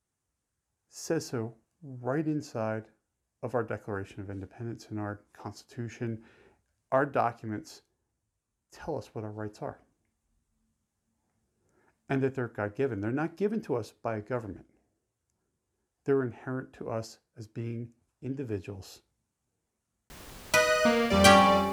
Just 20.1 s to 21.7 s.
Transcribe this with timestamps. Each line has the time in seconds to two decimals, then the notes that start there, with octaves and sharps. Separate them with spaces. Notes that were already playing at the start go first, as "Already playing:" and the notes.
20.54 B4 D#5 F#6
20.85 A#3
21.10 F2 G3 D5
21.24 C#4 G4 G5